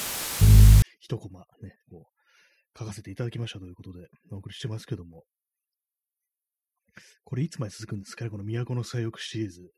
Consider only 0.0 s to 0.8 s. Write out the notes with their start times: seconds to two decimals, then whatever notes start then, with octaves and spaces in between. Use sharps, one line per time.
0.41 G#1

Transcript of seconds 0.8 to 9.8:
一コマね、こう、書かせていただきましたということでお送りしてますけども、これいつまで続くんですかね？この都の性欲シリーズ。